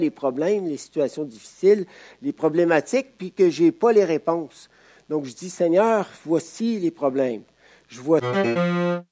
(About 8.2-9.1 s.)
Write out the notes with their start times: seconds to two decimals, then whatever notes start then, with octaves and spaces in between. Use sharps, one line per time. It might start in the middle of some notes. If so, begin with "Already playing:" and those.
8.21 B2
8.33 G3
8.44 A#2
8.55 F3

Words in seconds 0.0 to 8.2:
les problèmes, les situations difficiles, les problématiques, puis que je n'ai pas les réponses. Donc, je dis, Seigneur, voici les problèmes. Je vois